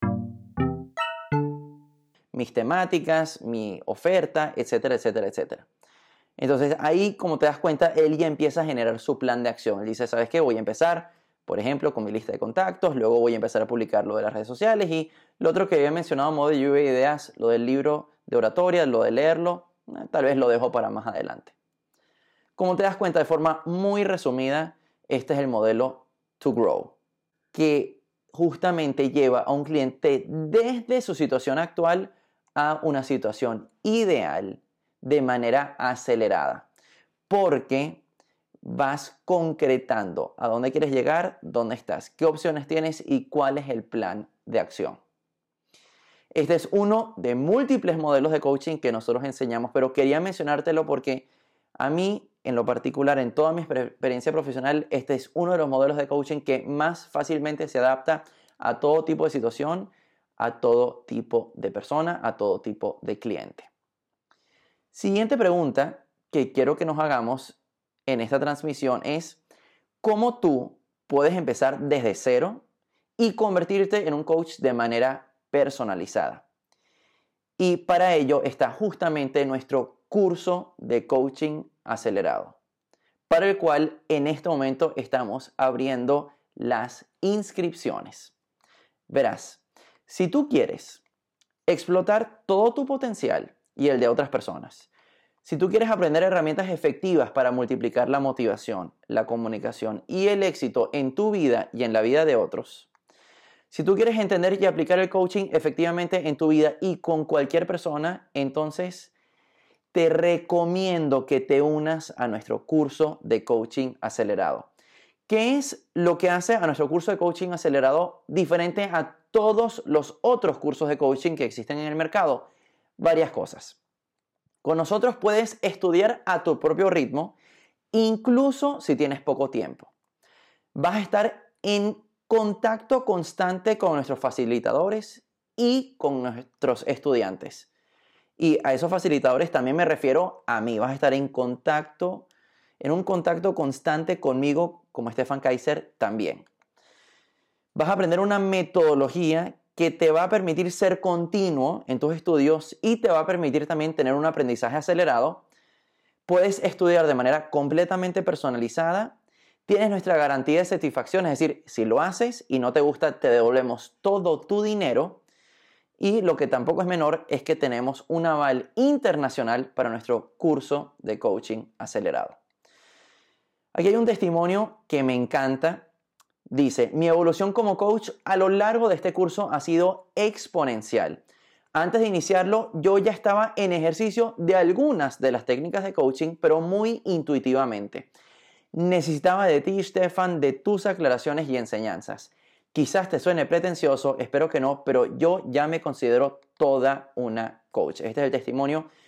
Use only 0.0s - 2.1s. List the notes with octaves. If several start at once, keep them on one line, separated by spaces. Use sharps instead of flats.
G2 A#2
E2 C3
E5 A#5 E6 F#6
D3 A4